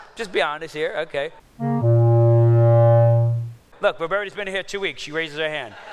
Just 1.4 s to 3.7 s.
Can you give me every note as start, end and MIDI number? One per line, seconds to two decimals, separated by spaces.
1.58 1.77 49
1.58 1.77 58
1.81 3.50 46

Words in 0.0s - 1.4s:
just be honest here. Okay.